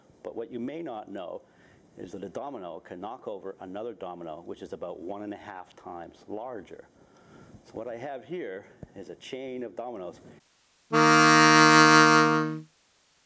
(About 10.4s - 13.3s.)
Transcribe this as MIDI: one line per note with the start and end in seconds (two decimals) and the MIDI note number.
10.93 12.58 51
10.93 12.58 58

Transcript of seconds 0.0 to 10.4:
but what you may not know is that a domino can knock over another domino, which is about one and a half times larger. So what I have here is a chain of dominoes.